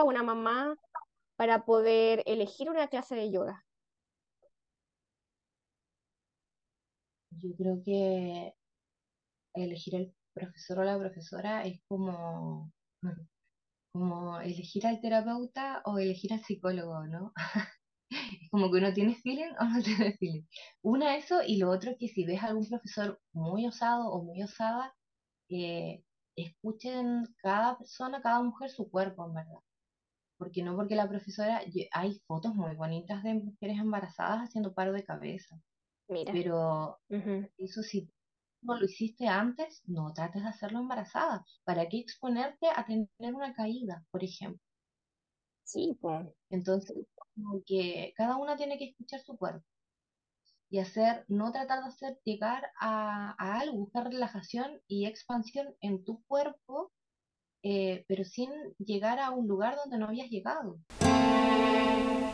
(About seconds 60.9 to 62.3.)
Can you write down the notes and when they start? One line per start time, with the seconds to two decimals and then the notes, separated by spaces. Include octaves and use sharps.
61.01 A3 A#3 C4